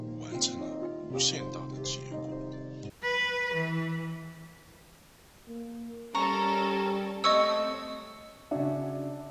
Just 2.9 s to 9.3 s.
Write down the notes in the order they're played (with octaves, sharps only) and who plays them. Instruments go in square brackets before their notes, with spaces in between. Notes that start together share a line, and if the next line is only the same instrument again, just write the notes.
[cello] B4
E3
[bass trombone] A#3
[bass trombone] G3 [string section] C#4 A4 A#4 [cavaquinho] A#5 C#6
[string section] A3 C4 A4 [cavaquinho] C#5 D#6 [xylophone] D#5 C#6 E6
[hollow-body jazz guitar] C#3 C#4 F#4 [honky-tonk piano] D4 [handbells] E5